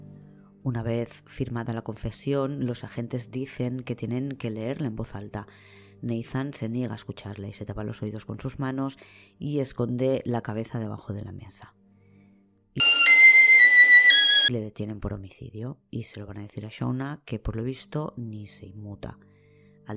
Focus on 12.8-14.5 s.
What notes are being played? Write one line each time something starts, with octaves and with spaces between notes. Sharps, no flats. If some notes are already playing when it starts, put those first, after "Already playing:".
Already playing: F6
C7
B6
G#6